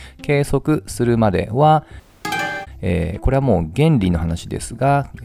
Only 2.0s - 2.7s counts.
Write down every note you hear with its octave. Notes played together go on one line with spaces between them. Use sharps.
G#4
G5
D5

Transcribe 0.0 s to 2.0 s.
計測するまでは、